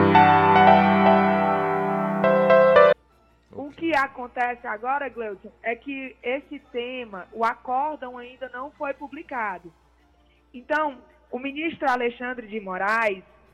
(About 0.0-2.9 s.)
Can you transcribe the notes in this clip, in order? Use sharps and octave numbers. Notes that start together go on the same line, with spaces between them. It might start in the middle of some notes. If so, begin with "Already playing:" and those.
Already playing: G2 E3 G3
F#5 A5
F#5
E5 G5
E5 G5
C5 E5
C5 E5
B4 D5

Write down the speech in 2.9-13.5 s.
Okay. O que acontece agora, Gleuton, é que esse tema, o acórdão ainda não foi publicado. Então, o ministro Alexandre de Moraes,